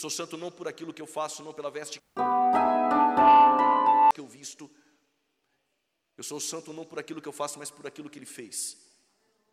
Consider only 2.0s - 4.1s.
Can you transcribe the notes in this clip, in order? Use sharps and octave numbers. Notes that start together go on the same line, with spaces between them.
B3 G4
D#4 G#4 E5 G#5
D4
C3 D4 D5 A5
B5 C6
A5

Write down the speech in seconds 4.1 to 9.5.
que eu visto. Eu sou santo não por aquilo que eu faço, mas por aquilo que ele fez.